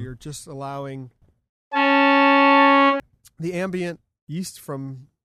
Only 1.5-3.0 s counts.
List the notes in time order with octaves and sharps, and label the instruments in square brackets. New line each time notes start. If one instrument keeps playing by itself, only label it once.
[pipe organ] C#4 [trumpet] A5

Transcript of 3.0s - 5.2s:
the ambient yeast from